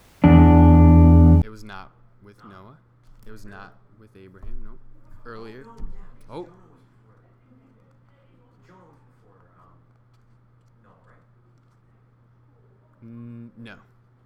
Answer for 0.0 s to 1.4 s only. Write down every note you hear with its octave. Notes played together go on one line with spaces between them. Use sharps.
E2 D4